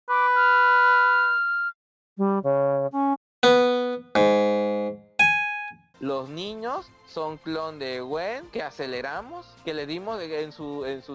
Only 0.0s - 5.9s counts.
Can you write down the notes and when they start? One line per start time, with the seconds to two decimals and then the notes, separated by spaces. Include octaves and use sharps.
0.09 B4 D6
0.35 F6
2.17 G3
2.43 C#3
2.92 C#4
3.43 B3
4.15 G#2
5.20 G#5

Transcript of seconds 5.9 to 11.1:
Los niños son clon de Gwen que aceleramos, que le dimos en su en su